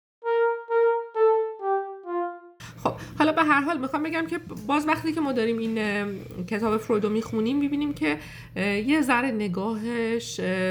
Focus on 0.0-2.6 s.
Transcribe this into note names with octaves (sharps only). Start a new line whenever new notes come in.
A#4
A#4
A4
G4
F4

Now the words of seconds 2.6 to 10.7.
خب حالا به هر حال می‌خوام بگم که باز وقتی که ما داریم این کتاب فرویدو می‌خونیم می‌بینیم که یه ذره نگاهش